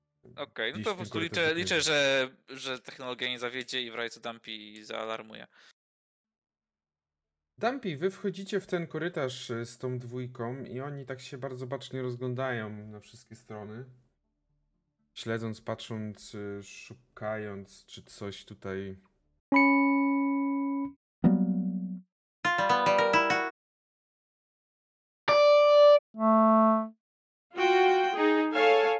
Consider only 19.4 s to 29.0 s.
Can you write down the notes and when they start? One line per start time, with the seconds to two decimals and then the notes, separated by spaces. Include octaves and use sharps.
19.52 C#4 B5 C#7
21.24 F#3 G3 A#3 B3
22.45 F4
22.58 G3
22.69 B3
22.86 G3
22.98 A#4
23.13 E4
23.30 F#4
25.29 D5
26.17 A3
27.56 F4 F#4 G5
28.16 D#4 G#4
28.54 A4 C#5 F5 G#5 A5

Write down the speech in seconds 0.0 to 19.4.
Okej, no Gdzieś to w po prostu liczę, liczę że, że technologia nie zawiedzie i w razie co dampi zaalarmuje. Dumpy, wy wchodzicie w ten korytarz y, z tą dwójką i oni tak się bardzo bacznie rozglądają na wszystkie strony. Śledząc, patrząc, y, szukając, czy coś tutaj